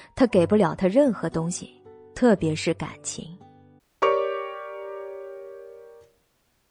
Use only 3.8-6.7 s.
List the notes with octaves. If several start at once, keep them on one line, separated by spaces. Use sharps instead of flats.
G4 A#4 C#5 D5 C#6 D6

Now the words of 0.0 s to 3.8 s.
他给不了他任何东西。特别是感情，